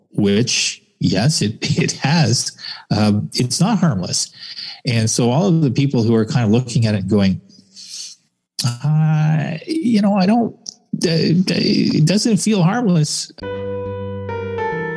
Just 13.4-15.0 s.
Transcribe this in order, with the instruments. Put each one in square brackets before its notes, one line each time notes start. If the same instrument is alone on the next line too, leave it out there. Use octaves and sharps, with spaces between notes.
[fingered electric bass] G2 [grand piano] B4
[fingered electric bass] G2
[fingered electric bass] G3 [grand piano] A#4
[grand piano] A4
[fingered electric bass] E3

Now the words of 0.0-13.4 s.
which yes, it it has, um, it's not harmless. And so all of the people who are kind of looking at it going, uh, you know, I don't, it doesn't feel harmless.